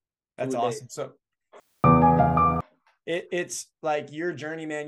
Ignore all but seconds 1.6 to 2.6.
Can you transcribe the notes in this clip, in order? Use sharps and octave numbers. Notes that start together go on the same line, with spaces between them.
E2 D6
G#5
E2 F5
D6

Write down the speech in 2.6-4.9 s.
it, it's like your journey, man.